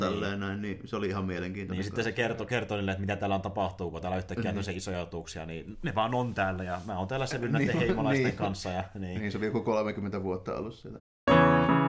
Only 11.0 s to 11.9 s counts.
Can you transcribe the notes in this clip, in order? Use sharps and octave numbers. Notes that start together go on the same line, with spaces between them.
E2 C#3 E3 C#5
C#3 E3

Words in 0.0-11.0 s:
tälleen näin, niin se oli ihan mielenkiintoinen. Niin sitten se kertoi, kertoi niille, että mitä täällä on tapahtuu, kun täällä on yhtäkkiä mm isoja otuksia, niin ne vaan on täällä ja mä oon täällä sevyn näiden Niin, heimolaisten niin. kanssa. Ja, niin, Niin, se oli joku 30 vuotta ollut siellä.